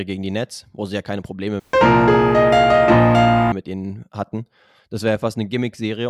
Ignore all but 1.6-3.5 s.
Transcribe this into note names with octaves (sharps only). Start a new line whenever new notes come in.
C5
C2 A#2 F3 A#4
G#4
D#5
F5
D#5
A#1 A#2 F3 D#5
F5